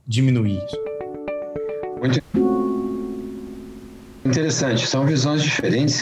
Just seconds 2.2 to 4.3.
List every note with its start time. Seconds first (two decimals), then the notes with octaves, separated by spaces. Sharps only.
2.34 G#3 A3 C4 C#4 F4 F#4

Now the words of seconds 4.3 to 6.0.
interessante. São visões diferentes